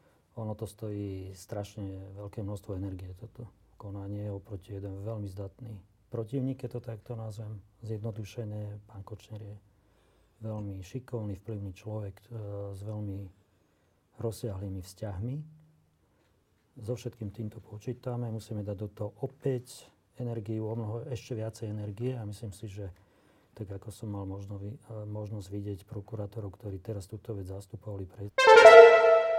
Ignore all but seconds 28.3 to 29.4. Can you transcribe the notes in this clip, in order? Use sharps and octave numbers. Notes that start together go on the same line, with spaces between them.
C5
A4
A#4
E5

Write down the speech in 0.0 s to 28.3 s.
Ono to stojí strašne veľké množstvo energie, toto konanie oproti jeden veľmi zdatný protivník, keď to takto nazvem, zjednodušené. Pán Kočner je veľmi šikovný, vplyvný človek e, s veľmi rozsiahlými vzťahmi so všetkým týmto počítame. Musíme dať do toho opäť energiu, o mnoho ešte viacej energie a myslím si, že tak ako som mal možno, e, možnosť vidieť prokurátorov, ktorí teraz túto vec zastupovali pred